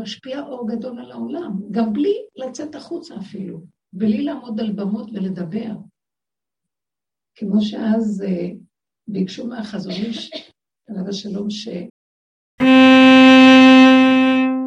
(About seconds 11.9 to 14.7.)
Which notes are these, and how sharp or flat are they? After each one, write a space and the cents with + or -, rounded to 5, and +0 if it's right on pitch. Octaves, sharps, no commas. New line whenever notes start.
C4 -5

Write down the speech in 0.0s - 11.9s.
משפיע אור גדול על העולם, גם בלי לצאת החוצה אפילו, בלי לעמוד על במות ולדבר. כמו שאז אה, ביקשו מהחזון איש, עליו השלום,